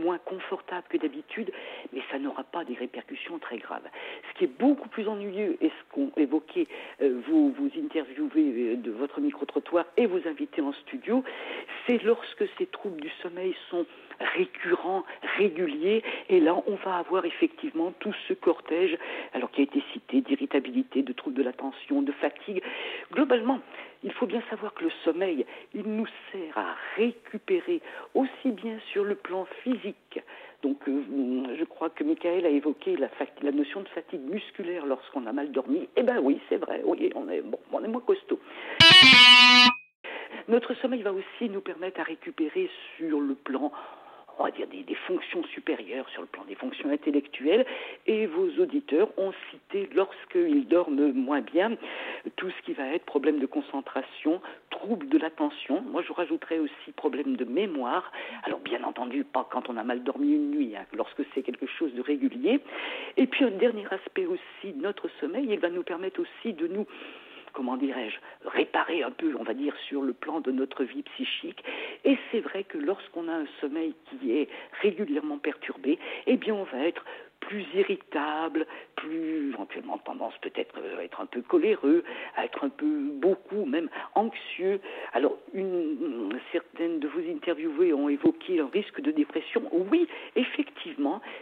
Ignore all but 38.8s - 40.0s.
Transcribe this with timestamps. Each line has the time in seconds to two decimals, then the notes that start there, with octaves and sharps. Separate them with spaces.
38.81 E4
38.92 F#4
39.03 C4
39.14 B3